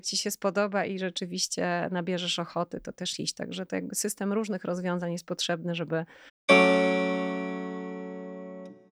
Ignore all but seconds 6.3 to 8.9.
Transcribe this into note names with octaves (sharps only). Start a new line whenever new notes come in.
F#3 A3 C#4 D6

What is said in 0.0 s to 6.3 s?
ci się spodoba i rzeczywiście nabierzesz ochoty, to też iść. Także jakby system różnych rozwiązań jest potrzebny, żeby,